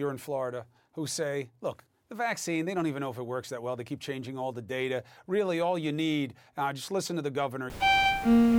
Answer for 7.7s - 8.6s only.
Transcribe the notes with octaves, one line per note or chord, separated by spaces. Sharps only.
G5
A#3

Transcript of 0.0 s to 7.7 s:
You're in Florida who say, "Look, the vaccine, they don't even know if it works that well. They keep changing all the data. Really, all you need, uh, just listen to the governor.